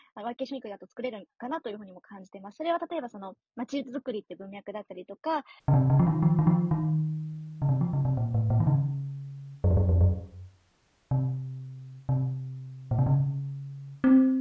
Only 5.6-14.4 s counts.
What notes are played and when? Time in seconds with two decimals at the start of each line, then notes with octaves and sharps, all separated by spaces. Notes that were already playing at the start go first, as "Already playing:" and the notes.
5.68 C#3
5.74 C3
5.90 C#3
5.99 F3
6.07 D#3
6.22 F3
6.39 D#3
6.47 F3
6.71 D#3
7.62 C#3
7.69 C3
7.81 F3
7.93 C#3
8.05 C3
8.17 A#2
8.34 A2
8.50 A#2
8.60 D#3
8.67 C#3
9.64 F#2
9.71 F2
9.77 F#2
9.89 F2
10.01 F#2
11.11 C3
12.09 C3
12.91 A#2
12.99 C3
13.06 C#3
14.04 C4